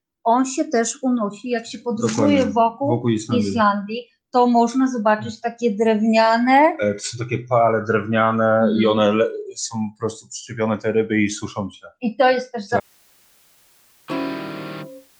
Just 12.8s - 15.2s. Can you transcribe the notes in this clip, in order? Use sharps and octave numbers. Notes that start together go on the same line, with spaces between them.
D#3 G3 C#4 E4 F#4 C5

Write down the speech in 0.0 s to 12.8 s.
on się też unosi, jak się podróżuje wokół, wokół Islandii. Islandii to można zobaczyć takie drewniane. E, to są takie pale drewniane i one są po prostu przyczepione te ryby i suszą się. I to jest też tak.